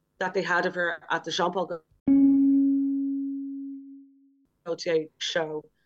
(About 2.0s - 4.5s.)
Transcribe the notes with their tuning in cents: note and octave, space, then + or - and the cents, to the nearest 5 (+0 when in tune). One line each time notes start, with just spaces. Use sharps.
C#4 -10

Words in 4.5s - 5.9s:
Gaultier show,